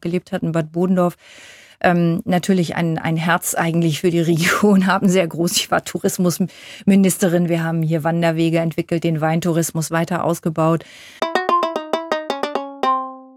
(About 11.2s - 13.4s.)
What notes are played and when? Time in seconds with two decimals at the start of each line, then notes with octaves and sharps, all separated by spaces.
11.22 E4
11.35 F#4
11.49 F4
11.63 E4
11.76 D#4
11.93 E4
12.12 D#4
12.30 C#4
12.43 D4
12.55 C#4
12.83 C4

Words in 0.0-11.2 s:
gelebt habe in Bad Bodendorf, ähm, natürlich ein, ein Herz eigentlich für die Region haben, sehr groß. Ich war Tourismusministerin, wir haben hier Wanderwege entwickelt, den Weintourismus weiter ausgebaut.